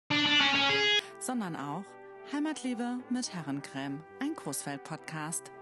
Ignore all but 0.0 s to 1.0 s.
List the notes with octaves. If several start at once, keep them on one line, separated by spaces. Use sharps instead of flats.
D4
D4
C#4
C#4
G#4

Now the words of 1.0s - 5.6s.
sondern auch Heimatliebe mit Herrencreme, ein Coesfeld-Podcast.